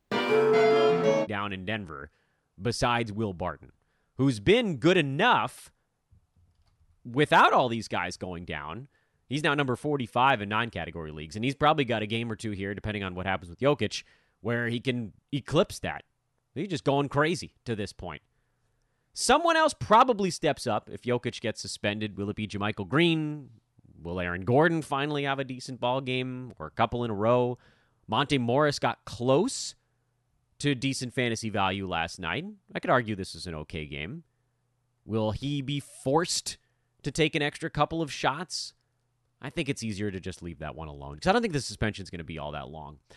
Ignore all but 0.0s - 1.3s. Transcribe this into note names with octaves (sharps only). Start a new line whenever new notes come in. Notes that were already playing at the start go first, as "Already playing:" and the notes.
A#3 B3 F4 G4 A#4 D5
C#3 A4
F#3 A3 B4 F5
C#4 E4 F4
E2
D#3 A3 C#5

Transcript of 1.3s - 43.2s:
down in Denver besides Will Barton, who's been good enough without all these guys going down, he's now number 45 in nine category leagues. And he's probably got a game or two here, depending on what happens with Jokic, where he can eclipse that. He's just going crazy to this point. Someone else probably steps up if Jokic gets suspended. Will it be JaMychal Green? Will Aaron Gordon finally have a decent ball game or a couple in a row? Monte Morris got close to decent fantasy value last night. I could argue this is an okay game. Will he be forced to take an extra couple of shots? I think it's easier to just leave that one alone because I don't think the suspension is going to be all that long.